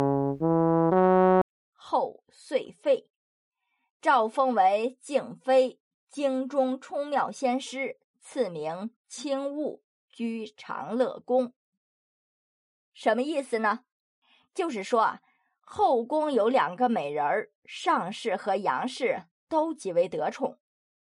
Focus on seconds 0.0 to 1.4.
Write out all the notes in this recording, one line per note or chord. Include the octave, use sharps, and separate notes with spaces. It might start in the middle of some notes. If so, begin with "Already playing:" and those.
Already playing: C#3
E3
F#3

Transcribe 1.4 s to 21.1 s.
后遂废。诏封为敬妃。京中充庙仙师，赐名清雾，居长乐宫。什么意思呢？就是说啊，后宫有两个美人儿，上氏和杨氏都极为得宠。